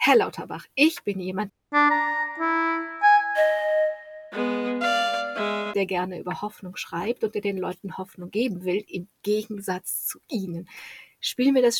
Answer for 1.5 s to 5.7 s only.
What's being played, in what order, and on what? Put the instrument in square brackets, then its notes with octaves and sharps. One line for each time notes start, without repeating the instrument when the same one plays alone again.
[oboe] D4
A#5
E4
G#5
[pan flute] D#5
[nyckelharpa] G#3 B3
D5 F5
G#3 E5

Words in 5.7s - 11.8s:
der gerne über Hoffnung schreibt und der den Leuten Hoffnung geben will, im Gegensatz zu Ihnen. Spielen wir das